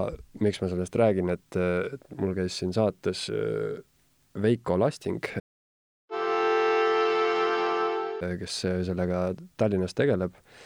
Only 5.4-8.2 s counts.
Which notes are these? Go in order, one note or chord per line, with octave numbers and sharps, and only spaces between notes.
F4 G4 A4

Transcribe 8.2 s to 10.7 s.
kes sellega Tallinnas tegeleb,